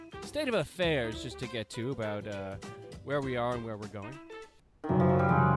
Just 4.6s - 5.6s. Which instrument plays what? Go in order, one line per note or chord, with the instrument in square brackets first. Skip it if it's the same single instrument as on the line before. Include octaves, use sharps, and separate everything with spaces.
[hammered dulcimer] D#3
[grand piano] F#2 C#3 F#3 [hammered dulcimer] E3
[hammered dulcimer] F3
F#3
G3
[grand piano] F#2 C#3 F#3 [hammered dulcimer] G#3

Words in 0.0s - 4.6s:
state of affairs just to get to about uh, where we are and where we're going.